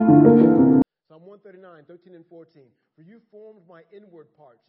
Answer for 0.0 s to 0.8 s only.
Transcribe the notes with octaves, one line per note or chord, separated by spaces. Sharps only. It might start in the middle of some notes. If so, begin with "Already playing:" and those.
Already playing: A3 E4 F4
D3
A#3
E3
C3